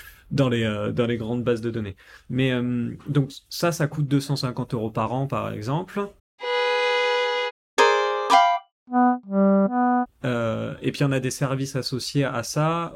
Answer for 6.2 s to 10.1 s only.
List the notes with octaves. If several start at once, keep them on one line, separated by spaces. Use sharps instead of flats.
G#4 B4
G#4 A#4 C5 D5
F5 G5 B5 D6
B3
G3
B3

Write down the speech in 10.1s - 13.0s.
Euh, et puis on a des services associés à ça.